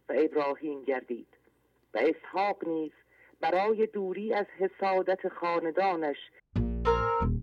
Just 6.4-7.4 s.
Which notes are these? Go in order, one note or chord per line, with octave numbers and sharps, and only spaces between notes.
A#1 A#2
C4 A#4 G#5
D#1 C#4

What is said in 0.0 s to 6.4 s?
و ابراهیم گردید و اسحاق نیز برای دوری از حسادت خاندانش